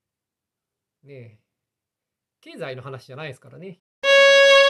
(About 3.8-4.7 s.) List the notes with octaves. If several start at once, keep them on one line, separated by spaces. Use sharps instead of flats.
C#5